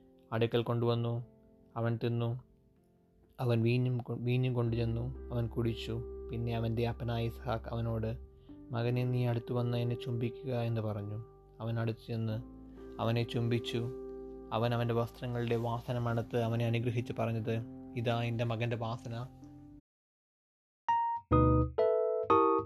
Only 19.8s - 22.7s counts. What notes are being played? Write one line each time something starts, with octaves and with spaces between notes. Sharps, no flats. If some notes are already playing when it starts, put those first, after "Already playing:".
A#5
D2 B2 D#4 B4 D#6
A4 B4 E5
E4 G4 A#4 A5 C#6 D#6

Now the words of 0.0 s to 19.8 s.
അടുക്കൽ കൊണ്ടുവന്നു അവൻ തിന്നു അവൻ വീഞ്ഞും വീഞ്ഞും കൊണ്ടുചെന്നു അവൻ കുടിച്ചു. പിന്നെ അവന്റെ അപ്പനായ ഇസഹാക്ക് അവനോട് മകനെ നീ അടുത്തു വന്ന് എന്നെ ചുംബിക്കുക എന്ന് പറഞ്ഞു. അവൻ അടുത്തു ചെന്ന് അവനെ ചുംബിച്ചു. അവൻ അവന്റെ വസ്ത്രങ്ങളുടെ വാസന മണത്ത് അവനെ അനുഗ്രഹിച്ച് പറഞ്ഞത് ഇതാ എന്റെ മകന്റെ വാസന.